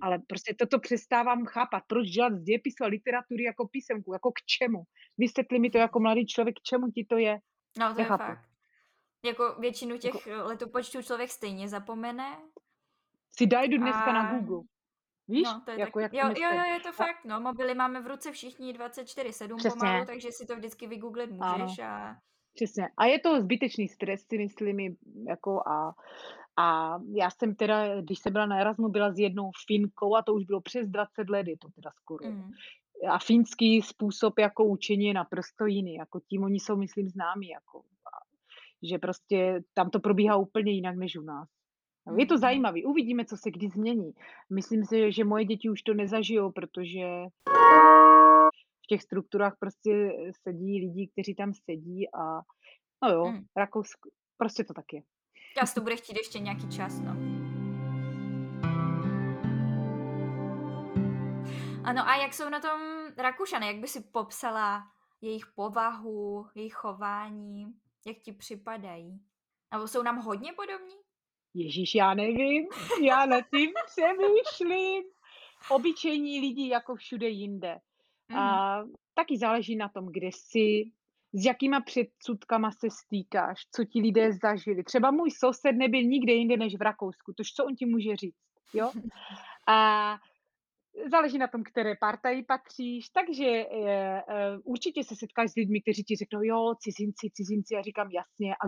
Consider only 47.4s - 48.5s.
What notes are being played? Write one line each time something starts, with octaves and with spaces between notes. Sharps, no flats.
C#5
A#4
C#5
D#4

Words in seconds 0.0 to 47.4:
ale prostě toto přestávám chápat, proč dělat z dějepisu a literatury jako písemku, jako k čemu. Vysvětli mi to jako mladý člověk, k čemu ti to je. No, to nechápu. je fakt. Jako většinu těch jako... letopočtů člověk stejně zapomene. Si daj do dneska a... na Google. Víš? No, to je jako, tak... jak jo, jo, jo, je to fakt, no, mobily máme v ruce všichni 24-7 pomalu, takže si to vždycky vygooglit můžeš a... Přesně. A je to zbytečný stres, si myslím, jako a, a já jsem teda, když jsem byla na Erasmu, byla s jednou Finkou a to už bylo přes 20 let, je to teda skoro. Mm. A finský způsob jako učení je naprosto jiný, jako tím oni jsou, myslím, známí, jako, že prostě tam to probíhá úplně jinak než u nás. No, je to mhm. zajímavé, uvidíme, co se kdy změní. Myslím si, že moje děti už to nezažijou, protože